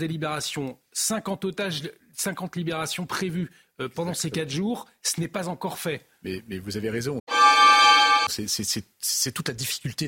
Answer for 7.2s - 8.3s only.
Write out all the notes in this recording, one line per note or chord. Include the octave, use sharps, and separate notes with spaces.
G#5 D6 E6 G6 A6 C#7